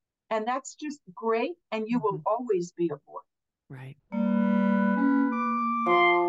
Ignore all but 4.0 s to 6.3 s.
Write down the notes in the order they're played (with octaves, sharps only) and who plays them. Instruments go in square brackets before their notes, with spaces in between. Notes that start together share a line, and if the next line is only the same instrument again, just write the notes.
[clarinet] G3 [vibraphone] A#3 [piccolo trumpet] B4
[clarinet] C#4
D6
[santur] F3 [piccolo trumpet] C6